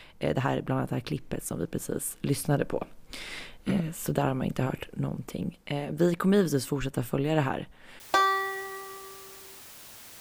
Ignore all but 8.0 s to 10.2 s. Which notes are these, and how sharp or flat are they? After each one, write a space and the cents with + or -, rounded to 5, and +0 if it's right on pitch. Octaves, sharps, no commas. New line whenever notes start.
G4 -20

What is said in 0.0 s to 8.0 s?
eh, det här, bland annat det här klippet som vi precis lyssnade på. Mm. Så där har man inte hört någonting. Vi kommer givetvis fortsätta följa det här.